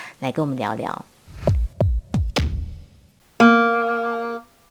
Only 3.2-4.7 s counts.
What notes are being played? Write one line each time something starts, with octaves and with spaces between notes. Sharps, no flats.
A#3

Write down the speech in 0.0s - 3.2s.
来跟我们聊聊。